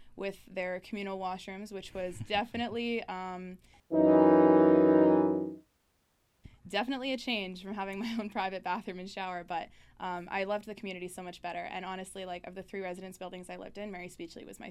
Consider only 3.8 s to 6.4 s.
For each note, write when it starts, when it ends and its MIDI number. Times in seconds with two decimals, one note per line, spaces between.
3.93 5.54 42
3.93 5.54 52
3.93 5.54 63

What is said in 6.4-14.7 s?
definitely a change from having my own private bathroom and shower but um, i loved the community so much better. And honestly like of the three residence buildings i lived in mary speechley was my